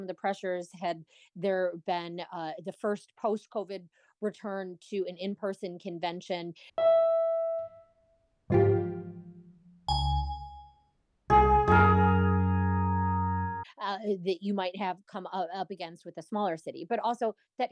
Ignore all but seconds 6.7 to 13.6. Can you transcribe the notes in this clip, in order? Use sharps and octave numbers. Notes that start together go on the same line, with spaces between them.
E5
G#2 E3 F3 G#3 F4 G4
C#2 G#5
C2 G#4
F#2 G#4 A#4